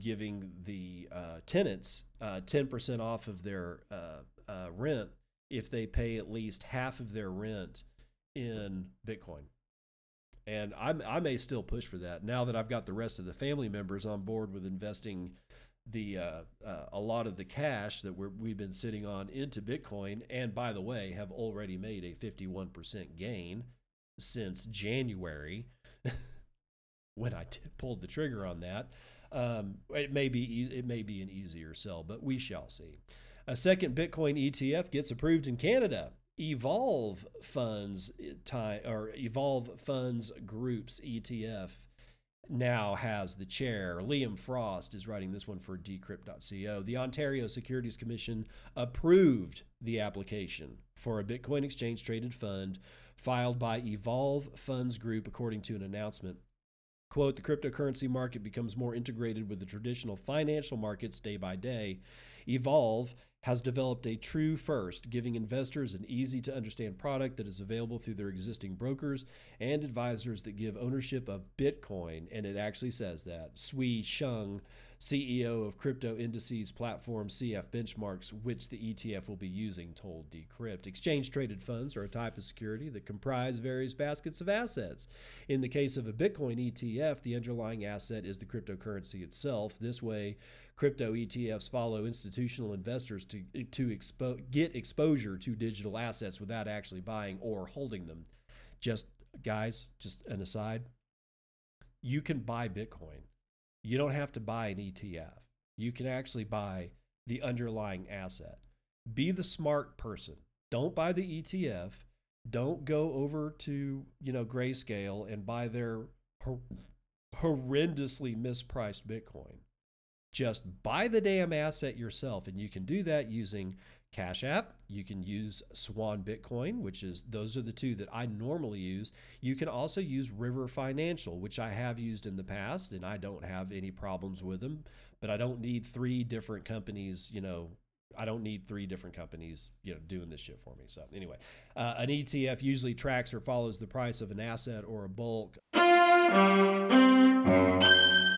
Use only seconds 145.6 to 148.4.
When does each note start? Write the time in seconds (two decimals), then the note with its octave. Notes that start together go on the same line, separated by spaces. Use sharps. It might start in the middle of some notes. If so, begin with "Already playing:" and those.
145.74 F4
146.33 G3
146.90 C4
147.44 F#2
147.82 G6